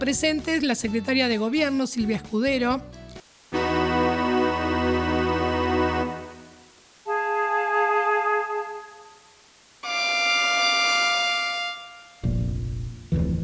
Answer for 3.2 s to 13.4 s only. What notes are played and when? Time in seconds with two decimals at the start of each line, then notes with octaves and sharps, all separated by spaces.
3.52 E2 B3 D#4 F#4 B5 E7
7.06 G#4 F5 A5
9.86 F5 D6
12.23 F1 A#1 A#2
13.12 D1 A1 F2 E3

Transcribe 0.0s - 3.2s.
presentes la secretaria de Gobierno, Silvia Escudero,